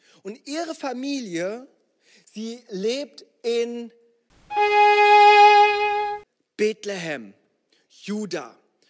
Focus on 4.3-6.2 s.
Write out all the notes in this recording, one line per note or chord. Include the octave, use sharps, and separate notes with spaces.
G#4 G#5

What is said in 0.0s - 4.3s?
Und ihre Familie, sie lebt in